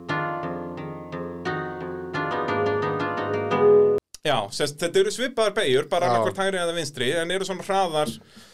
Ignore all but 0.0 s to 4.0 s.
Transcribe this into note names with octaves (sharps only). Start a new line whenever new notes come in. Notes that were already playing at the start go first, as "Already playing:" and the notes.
Already playing: F2
D#3 D4 F4
F2
D#3
F2
D#3 D#4 F#4
F2
D#3 D4 F4
B3 D#4
G#2 A#3 D4
A#3 D4
D#3 B3 D#4
D4 F4
G#2 D#4 F#4
A#3
D3 G#3 B3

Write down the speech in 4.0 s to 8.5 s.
já, sest, þetta eru svipaðar beigur bara Já. annarkvort hægri eða vinstri en eru svona hraðar